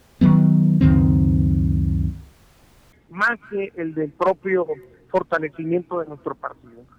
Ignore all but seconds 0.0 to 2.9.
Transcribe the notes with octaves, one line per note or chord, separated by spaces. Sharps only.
D#3 E3 F#3 B3
C#2 F#2 D#3 C4